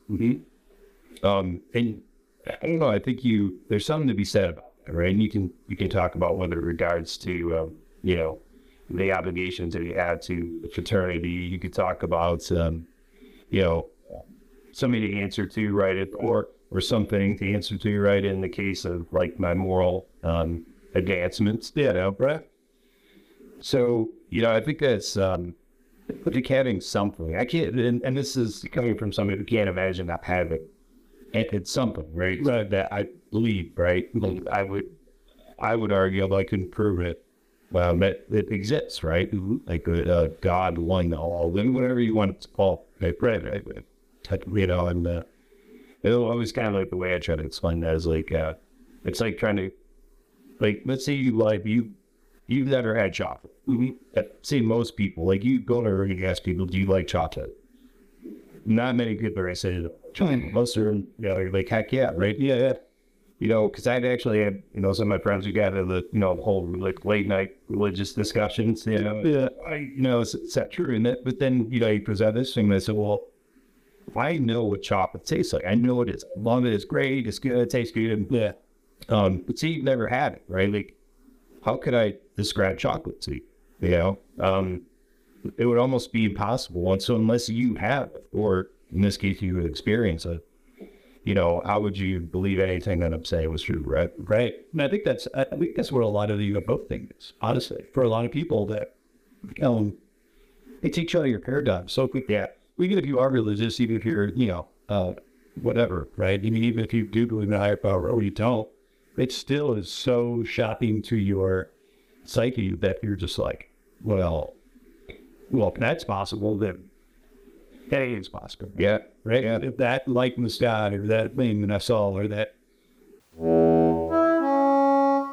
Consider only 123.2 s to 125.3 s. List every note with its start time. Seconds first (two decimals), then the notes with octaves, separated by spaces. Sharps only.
123.35 E2
124.10 E4
124.40 C#4